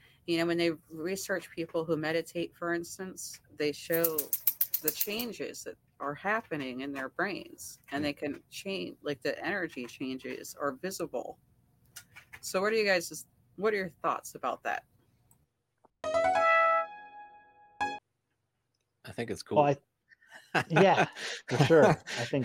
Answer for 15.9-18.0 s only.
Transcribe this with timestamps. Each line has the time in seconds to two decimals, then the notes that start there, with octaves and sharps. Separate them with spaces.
16.04 D#5
16.14 E5
16.24 F#5
16.35 E5 G#5
17.81 G#5